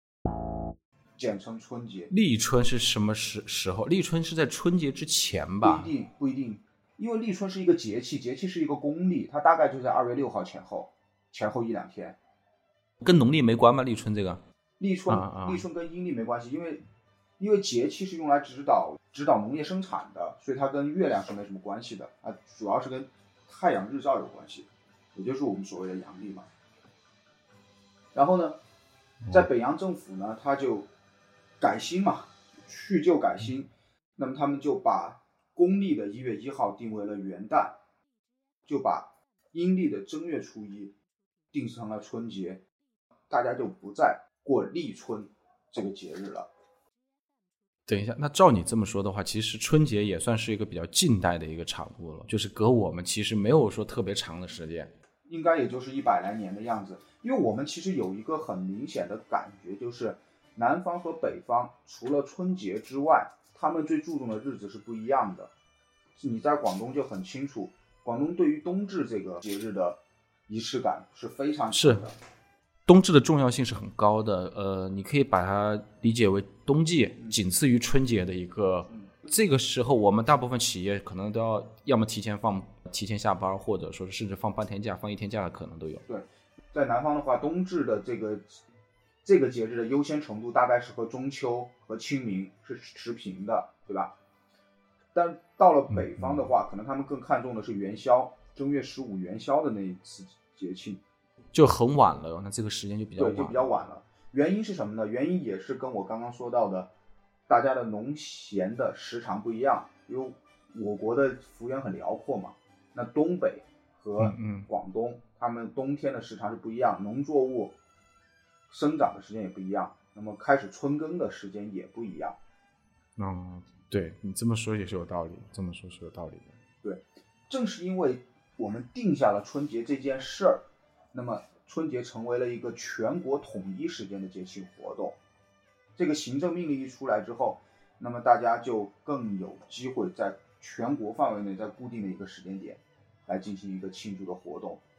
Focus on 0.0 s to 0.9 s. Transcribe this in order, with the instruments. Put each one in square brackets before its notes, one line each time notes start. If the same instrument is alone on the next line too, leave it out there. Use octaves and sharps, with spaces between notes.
[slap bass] A1 E2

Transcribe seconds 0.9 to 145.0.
简称春节。立春是什么时时候？立春是在春节之前吧？不一定，不一定，因为立春是一个节气，节气是一个公历，它大概就在二月六号前后，前后一两天。跟农历没关吗？立春这个？立春，立春跟阴历没关系，因为因为节气是用来指导指导农业生产的，所以它跟月亮是没什么关系的啊，主要是跟。太阳日照有关系，也就是我们所谓的阳历嘛。然后呢，在北洋政府呢，他就改新嘛，去旧改新，那么他们就把公历的一月一号定为了元旦，就把阴历的正月初一定成了春节，大家就不再过立春这个节日了。等一下，那照你这么说的话，其实春节也算是一个比较近代的一个产物了，就是隔我们其实没有说特别长的时间，应该也就是一百来年的样子。因为我们其实有一个很明显的感觉，就是南方和北方除了春节之外，他们最注重的日子是不一样的。你在广东就很清楚，广东对于冬至这个节日的仪式感是非常强的。冬至的重要性是很高的，呃，你可以把它理解为冬季仅次于春节的一个。这个时候，我们大部分企业可能都要要么提前放、提前下班，或者说是甚至放半天假、放一天假的可能都有。对，在南方的话，冬至的这个这个节日的优先程度大概是和中秋和清明是持平的，对吧？但到了北方的话，可能他们更看重的是元宵，正月十五元宵的那一次节庆。就很晚了，那这个时间就比较晚，就比较晚了。原因是什么呢？原因也是跟我刚刚说到的，大家的农闲的时长不一样。因为我国的幅员很辽阔嘛，那东北和广东，他们冬天的时长是不一样，农作物生长的时间也不一样，那么开始春耕的时间也不一样。嗯，对你这么说也是有道理，这么说是有道理的。对，正是因为我们定下了春节这件事儿。那么春节成为了一个全国统一时间的节庆活动，这个行政命令一出来之后，那么大家就更有机会在全国范围内，在固定的一个时间点来进行一个庆祝的活动，